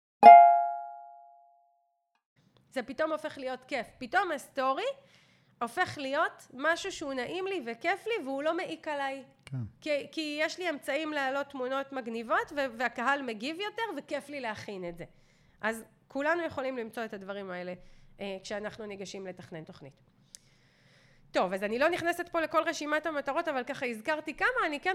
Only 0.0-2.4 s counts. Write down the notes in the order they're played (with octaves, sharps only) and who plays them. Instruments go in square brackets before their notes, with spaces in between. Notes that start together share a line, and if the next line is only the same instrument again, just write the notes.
[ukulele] F5 G#5